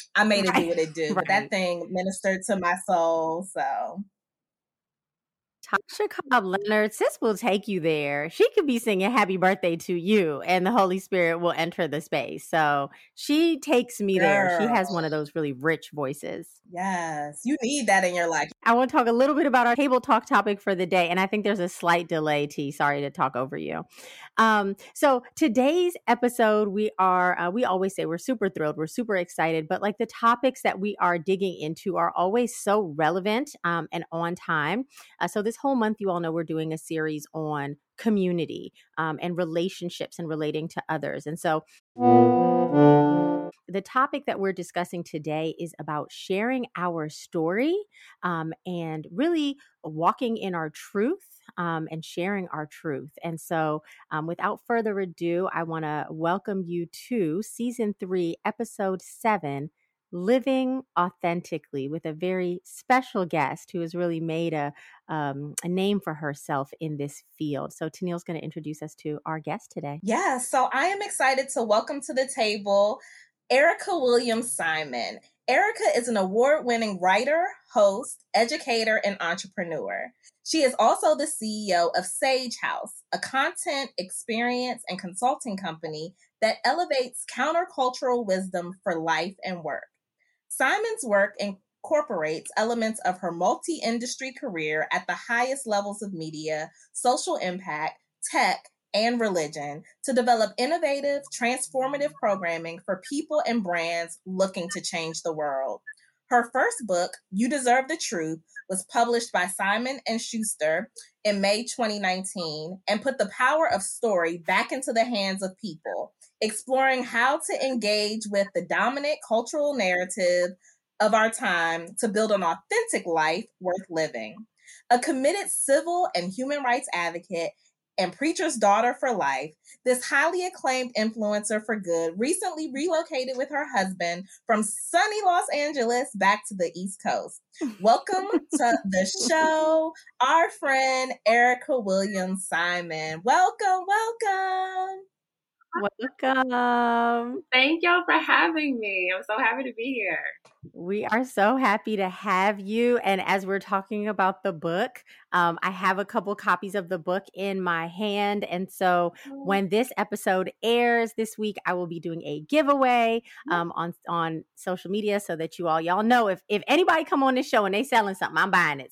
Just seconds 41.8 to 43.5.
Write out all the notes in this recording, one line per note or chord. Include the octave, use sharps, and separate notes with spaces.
A#2 B3
F3
D3 D4
F3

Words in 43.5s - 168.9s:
the topic that we're discussing today is about sharing our story um, and really walking in our truth um, and sharing our truth. And so, um, without further ado, I want to welcome you to season three, episode seven living authentically with a very special guest who has really made a, um, a name for herself in this field. So Tennille's going to introduce us to our guest today. Yeah, so I am excited to welcome to the table Erica Williams Simon. Erica is an award winning writer, host, educator, and entrepreneur. She is also the CEO of Sage House, a content, experience, and consulting company that elevates countercultural wisdom for life and work. Simon's work incorporates elements of her multi industry career at the highest levels of media, social impact, tech, and religion to develop innovative, transformative programming for people and brands looking to change the world. Her first book, You Deserve the Truth, was published by Simon and Schuster in May 2019 and put the power of story back into the hands of people exploring how to engage with the dominant cultural narrative of our time to build an authentic life worth living. A committed civil and human rights advocate and preacher's daughter for life, this highly acclaimed influencer for good recently relocated with her husband from sunny Los Angeles back to the East Coast. Welcome to the show, our friend Erica Williams Simon. Welcome, welcome. Welcome. Thank y'all for having me. I'm so happy to be here. We are so happy to have you. And as we're talking about the book, um, I have a couple copies of the book in my hand. And so oh. when this episode airs this week, I will be doing a giveaway um, on on social media so that you all y'all know if if anybody come on this show and they selling something, I'm buying it.